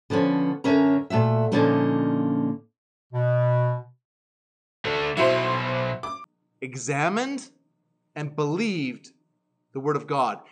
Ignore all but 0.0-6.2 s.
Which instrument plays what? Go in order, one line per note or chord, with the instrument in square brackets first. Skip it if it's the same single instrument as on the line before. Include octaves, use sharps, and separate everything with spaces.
[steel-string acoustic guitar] D3 F3 B3 C#4
F#2 D3 C#4 A#4 E5 A#5
A#2 A3 F#4 E5
A#2 D3 F3 A#3 C#4 D#4
[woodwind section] B2
[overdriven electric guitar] D3 A3
[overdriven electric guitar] B2 F#3 [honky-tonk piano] E4 F#4 C5
[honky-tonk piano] D6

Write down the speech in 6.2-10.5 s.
examined, and believed the Word of God.